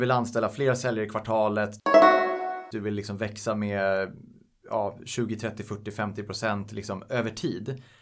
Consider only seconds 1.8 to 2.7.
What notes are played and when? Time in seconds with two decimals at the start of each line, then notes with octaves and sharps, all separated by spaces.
1.86 C#5
1.94 E5
2.02 F#4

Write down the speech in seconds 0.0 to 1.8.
vill anställa fler säljare i kvartalet,